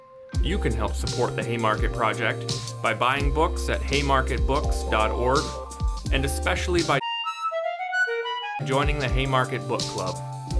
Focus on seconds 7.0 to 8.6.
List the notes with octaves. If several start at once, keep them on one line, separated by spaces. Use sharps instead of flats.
A#5
E6
E5
F5
F#5
F#6
A#4
B5
G#5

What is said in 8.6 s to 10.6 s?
joining the Haymarket Book Club.